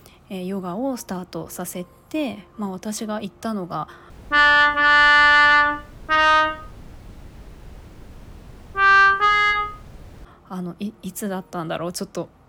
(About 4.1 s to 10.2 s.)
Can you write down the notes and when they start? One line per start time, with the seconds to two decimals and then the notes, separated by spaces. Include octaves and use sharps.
4.32 D4
4.76 D4
6.10 D#4
8.77 G4
9.21 G#4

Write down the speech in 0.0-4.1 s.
えー、ヨガをスタートさせて、まあ、私が行ったのが